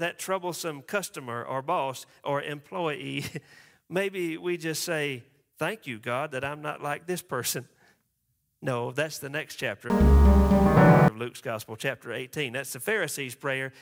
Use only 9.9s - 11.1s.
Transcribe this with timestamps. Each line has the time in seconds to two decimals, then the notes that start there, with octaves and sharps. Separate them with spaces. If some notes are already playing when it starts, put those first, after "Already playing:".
Already playing: G3 G#3 A#3
10.00 C#2
10.25 G3
10.51 G3
10.66 D#3
10.76 D3 E3 F#3